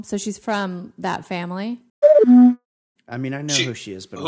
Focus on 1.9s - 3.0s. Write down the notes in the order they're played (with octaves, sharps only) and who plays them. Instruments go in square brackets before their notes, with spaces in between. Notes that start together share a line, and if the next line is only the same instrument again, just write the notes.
[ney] D5
D#5
D5
A4
B3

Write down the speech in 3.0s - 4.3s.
I mean, I know She- who she is, but Who?